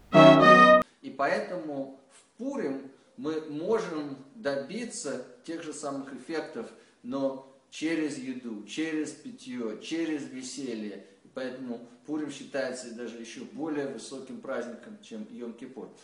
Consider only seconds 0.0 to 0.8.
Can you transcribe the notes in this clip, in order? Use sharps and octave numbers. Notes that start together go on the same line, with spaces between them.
D#3 F#3 C#4 E5
F#3 B3 D#5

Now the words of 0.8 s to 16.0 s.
И поэтому в Пурим мы можем добиться тех же самых эффектов, но через еду, через питье, через веселье. Поэтому Пурим считается даже еще более высоким праздником, чем Йом-Кипур.